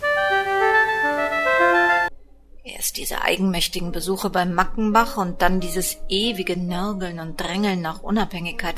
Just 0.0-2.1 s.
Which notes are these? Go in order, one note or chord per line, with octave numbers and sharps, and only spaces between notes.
D5
G5
G4
G4
A4
A5
A5
D4
E5
E5
C5
F4
A5
F5